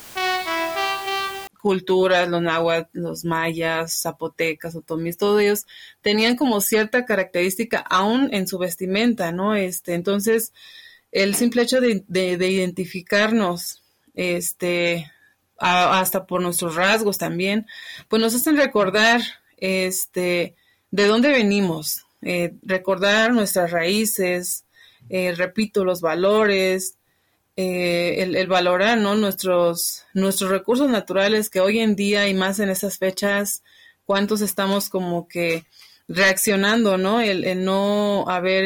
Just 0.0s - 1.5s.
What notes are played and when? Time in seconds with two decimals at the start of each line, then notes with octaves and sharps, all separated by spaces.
0.16 F#4
0.46 E4
0.76 G4
1.06 G4